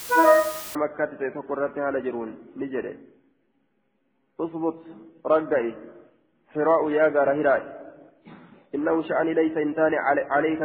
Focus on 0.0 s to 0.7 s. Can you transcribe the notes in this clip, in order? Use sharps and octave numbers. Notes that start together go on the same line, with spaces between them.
B4
E4
D#5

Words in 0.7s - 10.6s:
مكة تتقرت حال جرون. نجري اثبت رقعي. هراء يا غارة هراء. إنه شأن ليس إنسان عليك